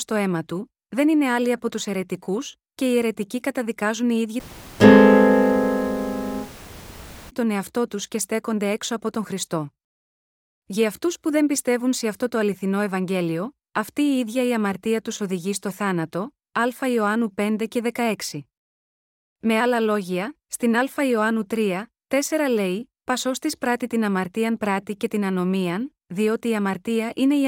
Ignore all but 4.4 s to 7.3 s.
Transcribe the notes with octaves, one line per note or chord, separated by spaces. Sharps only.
G3 G#3 B3 C4 A4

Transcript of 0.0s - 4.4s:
στο αίμα του, δεν είναι άλλοι από τους αιρετικούς, και οι αιρετικοί καταδικάζουν οι ίδιοι